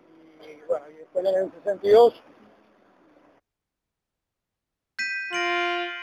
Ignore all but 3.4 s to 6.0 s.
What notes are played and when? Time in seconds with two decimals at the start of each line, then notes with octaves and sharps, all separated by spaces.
4.99 G6 B6 D#7
5.33 F4 A#6 D7 F#7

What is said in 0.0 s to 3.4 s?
En el 62